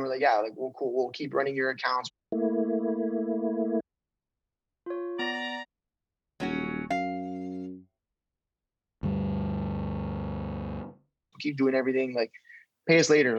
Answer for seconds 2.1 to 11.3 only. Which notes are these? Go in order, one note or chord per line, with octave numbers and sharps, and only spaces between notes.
A3 A#3 E4
F4 C#5
B3 D5 A#5
D#1 F#3 C#4 F#4
F#2 F5
D2 G2 G3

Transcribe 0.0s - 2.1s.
And we're like, yeah, like, well, cool. We'll keep running your accounts.